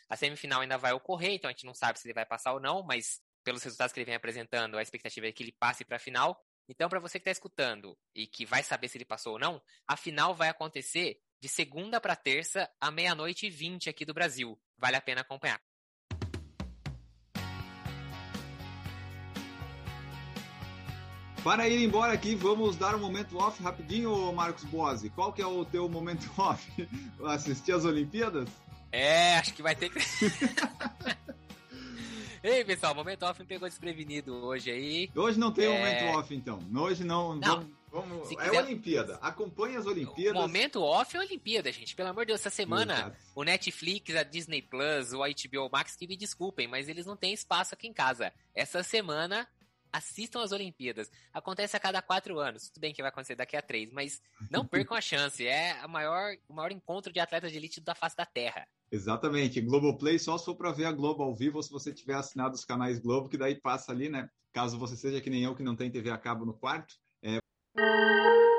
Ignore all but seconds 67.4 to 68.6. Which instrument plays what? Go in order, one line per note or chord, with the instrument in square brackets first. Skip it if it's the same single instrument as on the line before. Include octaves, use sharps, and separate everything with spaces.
[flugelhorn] A3 [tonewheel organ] G#4 A#5 G6
[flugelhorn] A#4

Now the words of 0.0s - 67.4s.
A semifinal ainda vai ocorrer, então a gente não sabe se ele vai passar ou não, mas pelos resultados que ele vem apresentando, a expectativa é que ele passe para a final. Então, para você que está escutando e que vai saber se ele passou ou não, a final vai acontecer de segunda para terça, à meia-noite e vinte aqui do Brasil. Vale a pena acompanhar. Para ir embora aqui, vamos dar um momento off rapidinho, Marcos Bose. Qual que é o teu momento off? Assistir as Olimpíadas? É, acho que vai ter que. Ei, pessoal, o momento off me pegou desprevenido hoje aí. Hoje não tem É. momento off, então. Hoje não. Não. Vamos, vamos- é quiser- Olimpíada. Acompanhe as O Olimpíadas. momento off é a Olimpíada, gente. Pelo amor de Deus, essa semana Exato. o Netflix, a Disney Plus, o HBO Max, que me desculpem, mas eles não têm espaço aqui em casa. Essa semana assistam as Olimpíadas. Acontece a cada quatro anos. Tudo bem que vai acontecer daqui a três, mas não percam a chance. É a maior, o maior encontro de atletas de elite da face da Terra. Exatamente. Globoplay só se for para ver a Globo ao vivo ou se você tiver assinado os canais Globo, que daí passa ali, né? Caso você seja que nem eu, que não tem TV a cabo no quarto, é,